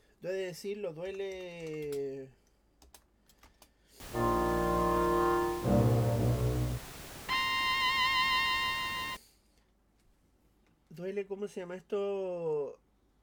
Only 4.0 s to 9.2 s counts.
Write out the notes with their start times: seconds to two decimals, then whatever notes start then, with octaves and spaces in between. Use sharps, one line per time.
4.14 A#1 D#3 F4
5.63 C2 G2 A#2
6.15 B1
7.29 A#5 C6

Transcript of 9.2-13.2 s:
Duele, ¿cómo se llama esto?